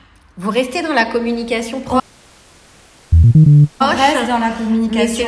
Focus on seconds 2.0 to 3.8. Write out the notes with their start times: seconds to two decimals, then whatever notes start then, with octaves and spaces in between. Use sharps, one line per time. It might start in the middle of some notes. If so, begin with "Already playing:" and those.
3.12 E2
3.24 A#2
3.35 D#3
3.46 D3